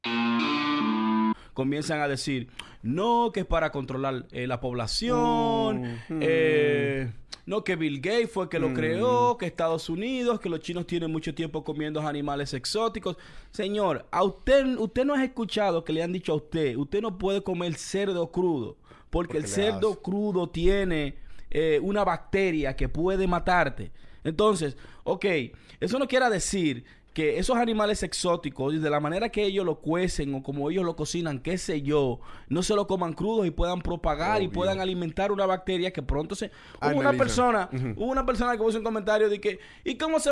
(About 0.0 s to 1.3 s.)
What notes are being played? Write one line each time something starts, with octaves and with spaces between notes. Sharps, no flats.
A#2
D#3
D3
A2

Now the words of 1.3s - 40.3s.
Comienzan a decir, no, que es para controlar eh, la población, Mm, eh, no, que Bill Gates fue que lo Mm. creó, que Estados Unidos, que los chinos tienen mucho tiempo comiendo animales exóticos. Señor, a usted, usted no ha escuchado que le han dicho a usted, usted no puede comer cerdo crudo, porque, Porque el cerdo crudo tiene eh, una bacteria que puede matarte. Entonces, ok, eso no quiere decir que esos animales exóticos, de la manera que ellos lo cuecen o como ellos lo cocinan, qué sé yo, no se lo coman crudos y puedan propagar y puedan alimentar una bacteria que pronto se... Hubo una persona, hubo una persona que puso un comentario de que, ¿y cómo se